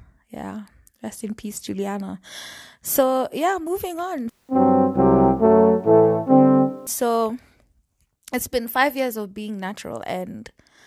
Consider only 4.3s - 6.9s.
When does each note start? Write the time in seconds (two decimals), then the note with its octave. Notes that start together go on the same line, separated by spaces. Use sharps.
4.51 G2 F#3 C4
4.95 C2 C3 F#3 C4 G4
5.39 F#2 F#3 A3
5.84 A2 E3 A3
6.28 D3 G3 C4